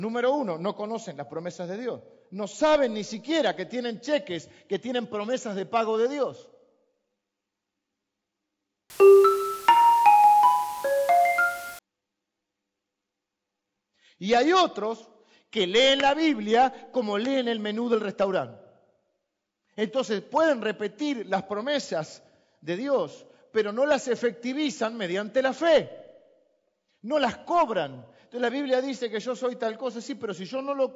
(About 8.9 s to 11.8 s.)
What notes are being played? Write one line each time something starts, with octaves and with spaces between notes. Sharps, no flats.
G4
E6
A#5
G#5
G#5
B5
C#5
F5
C7
F6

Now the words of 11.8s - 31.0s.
Y hay otros que leen la Biblia como leen el menú del restaurante. Entonces pueden repetir las promesas de Dios, pero no las efectivizan mediante la fe. No las cobran. Entonces la Biblia dice que yo soy tal cosa, sí, pero si yo no lo